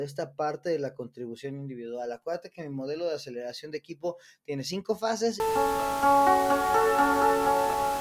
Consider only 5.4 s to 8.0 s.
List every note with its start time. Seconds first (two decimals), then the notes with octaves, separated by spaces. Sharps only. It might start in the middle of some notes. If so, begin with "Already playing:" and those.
Already playing: A4
5.55 C#4
5.79 E5
6.03 C#4
6.26 F#4
6.50 C#4
6.74 A4
6.98 C#4
7.22 A4
7.46 C#4
7.70 E5